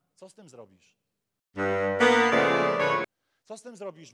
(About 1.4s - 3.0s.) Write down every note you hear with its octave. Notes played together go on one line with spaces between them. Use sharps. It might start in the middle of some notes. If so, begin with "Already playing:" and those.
G2
A#3 B3
A#2 C#3 F3 G#3 A3 D5
A2 D3 B4 C#5